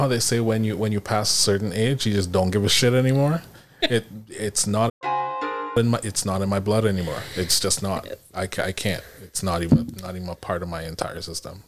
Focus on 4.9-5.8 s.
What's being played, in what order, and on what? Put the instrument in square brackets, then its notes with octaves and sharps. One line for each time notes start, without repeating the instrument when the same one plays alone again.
[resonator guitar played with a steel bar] C#3 F#4 G#5 [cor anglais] C5
[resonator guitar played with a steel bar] D4 G#4 A#4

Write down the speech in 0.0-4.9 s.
how they say when you when you pass a certain age, you just don't give a shit anymore. It it's not